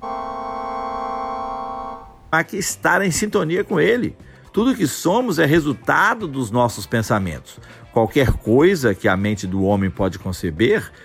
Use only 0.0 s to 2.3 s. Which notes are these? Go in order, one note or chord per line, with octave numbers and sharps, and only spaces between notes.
A3 A#3 C4 C#6